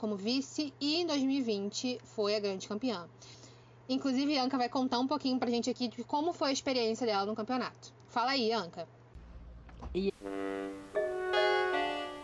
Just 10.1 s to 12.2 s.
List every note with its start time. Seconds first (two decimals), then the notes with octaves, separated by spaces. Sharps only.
10.22 G2
10.95 F#4 G#4 D#5
11.33 G#4 C5 D#5
11.73 D4 F5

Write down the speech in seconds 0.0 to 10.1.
como vice e em 2020 foi a grande campeã. Inclusive, Ianca vai contar um pouquinho pra gente aqui de como foi a experiência dela no campeonato. Fala aí, Ianca. E